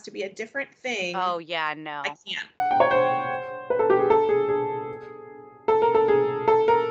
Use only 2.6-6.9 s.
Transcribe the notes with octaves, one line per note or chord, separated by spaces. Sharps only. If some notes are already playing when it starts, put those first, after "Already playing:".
Already playing: F#5
G5
C#5
C5
B4
A4
G4
G#4
A4
G#4
G#4
A4
A#4
A4
G#4
A4
A#4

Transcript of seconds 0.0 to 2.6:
to be a different thing. Oh yeah, no. I can't.